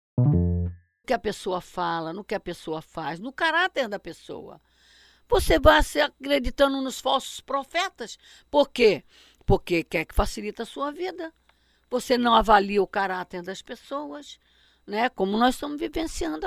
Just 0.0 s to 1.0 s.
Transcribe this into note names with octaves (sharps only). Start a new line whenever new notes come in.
B2
D3
F2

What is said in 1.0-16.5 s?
que a pessoa fala, no que a pessoa faz, no caráter da pessoa você vai se acreditando nos falsos profetas. Por quê? Porque quer que facilita a sua vida. Você não avalia o caráter das pessoas, né? Como nós estamos vivenciando